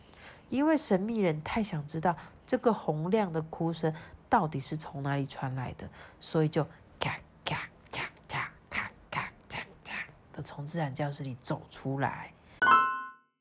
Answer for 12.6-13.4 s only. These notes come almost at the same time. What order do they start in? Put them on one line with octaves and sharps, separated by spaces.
F#6 C6 E6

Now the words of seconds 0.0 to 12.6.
因为神秘人太想知道这个洪亮的哭声到底是从哪里传来的，所以就咔咔嚓嚓咔咔嚓嚓的从自然教室里走出来。